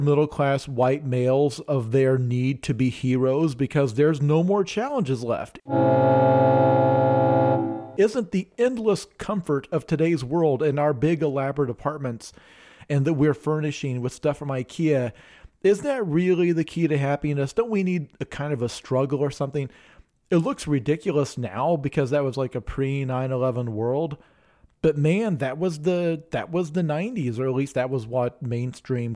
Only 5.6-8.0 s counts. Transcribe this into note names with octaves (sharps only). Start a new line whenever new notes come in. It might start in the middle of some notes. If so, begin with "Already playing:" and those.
A2 C3 C#4